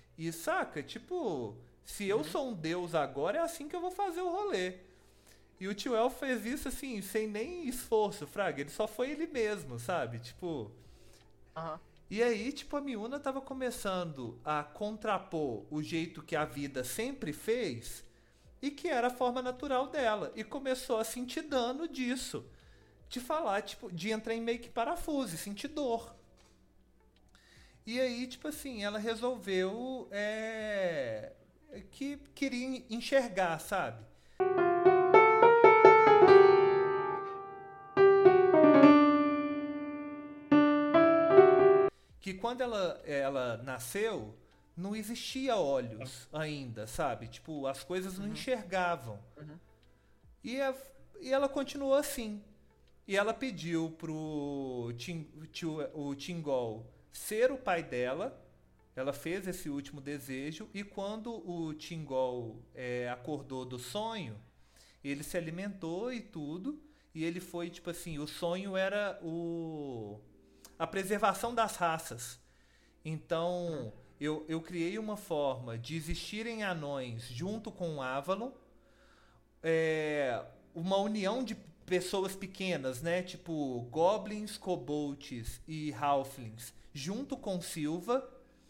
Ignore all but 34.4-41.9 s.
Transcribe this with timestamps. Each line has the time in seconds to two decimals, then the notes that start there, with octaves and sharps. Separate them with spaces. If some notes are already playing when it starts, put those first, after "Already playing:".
Already playing: F#4 G4
34.58 F4
34.85 F#4
35.14 A4
35.42 A#4
35.64 A4
35.85 A4
36.07 G#4
36.22 F#4
36.28 G4
37.97 G4
38.25 F#4
38.54 D#4
38.63 D4
38.74 C#4
38.83 D4
40.52 D4
40.94 E4
41.30 G4
41.37 F#4
41.59 G4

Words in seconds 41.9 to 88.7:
Que quando ela, ela nasceu, não existia olhos ainda, sabe? Tipo, as coisas não enxergavam. E, a- e ela continuou assim. E ela pediu pro Tim, tio, o Tingol ser o pai dela. Ela fez esse último desejo. E quando o Tingol é, acordou do sonho, ele se alimentou e tudo. E ele foi, tipo assim, o sonho era o a preservação das raças. Então, eu, eu criei uma forma de existirem anões junto com o Avalon. É, uma união de pessoas pequenas, né? Tipo, goblins, kobolds e halflings junto com Silva.